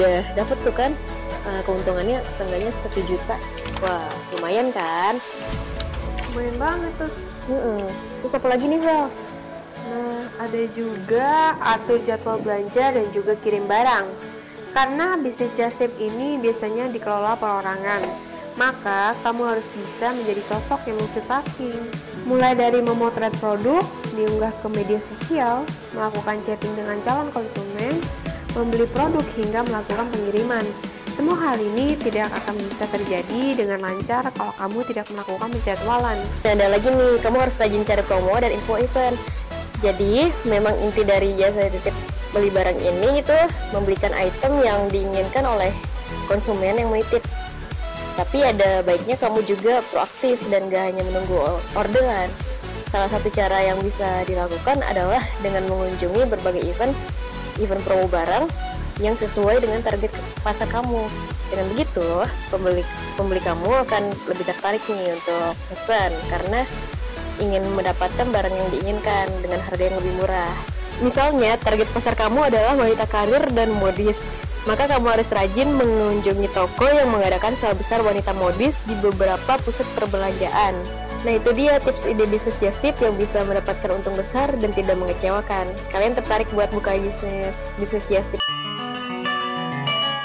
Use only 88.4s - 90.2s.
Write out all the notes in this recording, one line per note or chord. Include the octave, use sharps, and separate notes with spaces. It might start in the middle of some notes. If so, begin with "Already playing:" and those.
Already playing: D5
D3
G#3
B3
B3
F#3
F#3 D5
B3
E3
C#3
A3 D5
C#4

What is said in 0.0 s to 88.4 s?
udah dapet tuh kan uh, keuntungannya seenggaknya 1 juta. Wah, lumayan kan? Lumayan banget tuh. Mm -mm. Terus apa lagi nih, Val? Nah, ada juga atur jadwal belanja dan juga kirim barang. Karena bisnis just tip ini biasanya dikelola perorangan, maka kamu harus bisa menjadi sosok yang multitasking. Mulai dari memotret produk, diunggah ke media sosial, melakukan chatting dengan calon konsumen, membeli produk hingga melakukan pengiriman. Semua hal ini tidak akan bisa terjadi dengan lancar kalau kamu tidak melakukan penjadwalan. Dan ada lagi nih, kamu harus rajin cari promo dan info event. Jadi, memang inti dari jasa titip beli barang ini itu membelikan item yang diinginkan oleh konsumen yang menitip. Tapi ada baiknya kamu juga proaktif dan gak hanya menunggu orderan. Salah satu cara yang bisa dilakukan adalah dengan mengunjungi berbagai event, event promo barang yang sesuai dengan target pasar kamu. Dengan begitu, pembeli pembeli kamu akan lebih tertarik nih untuk pesan karena ingin mendapatkan barang yang diinginkan dengan harga yang lebih murah. Misalnya, target pasar kamu adalah wanita karir dan modis. Maka kamu harus rajin mengunjungi toko yang mengadakan sale besar wanita modis di beberapa pusat perbelanjaan. Nah itu dia tips ide bisnis just tip yang bisa mendapatkan untung besar dan tidak mengecewakan. Kalian tertarik buat buka bisnis bisnis just tip